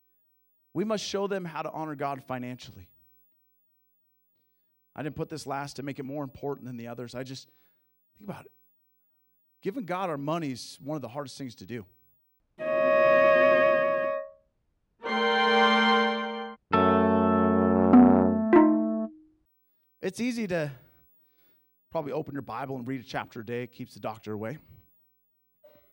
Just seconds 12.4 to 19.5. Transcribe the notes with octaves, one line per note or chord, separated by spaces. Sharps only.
C#5 D#5
A3 A#4 D5 G5 C6
F#2 A3 A4
B3
D#4 F4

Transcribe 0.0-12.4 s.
We must show them how to honor God financially. I didn't put this last to make it more important than the others. I just think about it. Giving God our money is one of the hardest things to do.